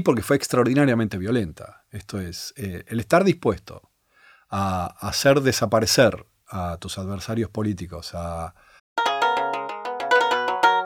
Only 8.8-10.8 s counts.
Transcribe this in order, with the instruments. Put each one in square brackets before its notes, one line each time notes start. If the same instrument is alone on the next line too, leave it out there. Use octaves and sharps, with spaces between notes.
[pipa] A#4
C#3 G#4
B3 A#4
C#3
G#3
G#3
B3
C#3
B4
B3
A#4
B2 B4
F#3
F#3 A#4